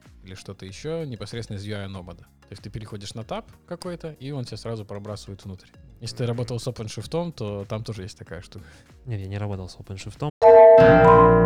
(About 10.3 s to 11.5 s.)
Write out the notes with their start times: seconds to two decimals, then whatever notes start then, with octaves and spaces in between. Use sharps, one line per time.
10.42 A#4 E5 A5
10.78 A#1 C4
11.05 B5 C6